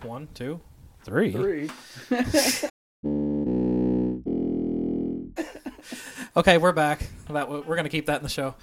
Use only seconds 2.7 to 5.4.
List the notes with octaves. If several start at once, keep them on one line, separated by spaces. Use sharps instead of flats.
D2
B1
E1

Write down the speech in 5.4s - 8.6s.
Okay, we're back. That we're going to keep that in the show.